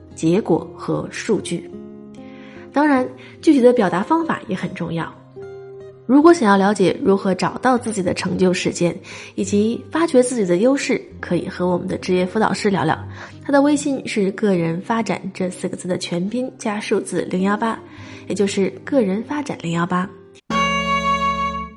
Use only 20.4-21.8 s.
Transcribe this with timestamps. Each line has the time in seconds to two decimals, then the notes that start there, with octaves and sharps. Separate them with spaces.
20.50 C#2 F3 A3 C#5